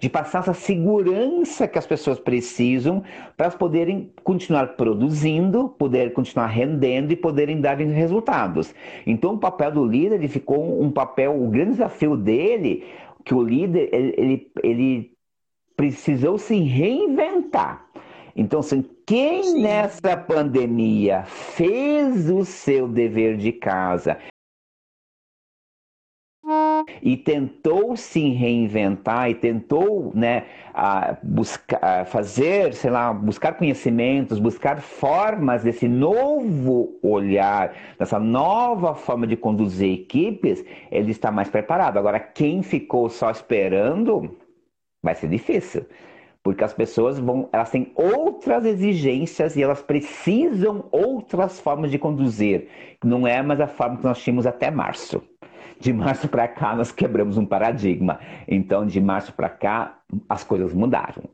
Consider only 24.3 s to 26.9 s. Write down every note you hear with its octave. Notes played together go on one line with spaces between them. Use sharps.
D#4